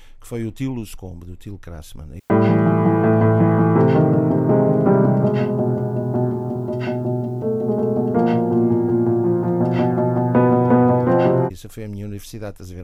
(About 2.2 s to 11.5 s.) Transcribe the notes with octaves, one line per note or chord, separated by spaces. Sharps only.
A2 G3
E3
E3
E3
A2
A2
E3
E3
C3 A3
D#3
D#3
C3
C3 G#3
D#3
C3 G3
C3
B2 G#3
B2
B2
B2
B2
B2
B2
B2
B2
B2
B2
B2
B2 A3
B2
G#3
B2 A3
B2
F3 A#3
A#2
A#2
A#2
A#2
A#2
F3
F3
B2
B2
B2
B2
B2 B3
B2
B2 B3
B2
F3 C4
C3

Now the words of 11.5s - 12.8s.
Essa foi a minha universidade, estás a ver?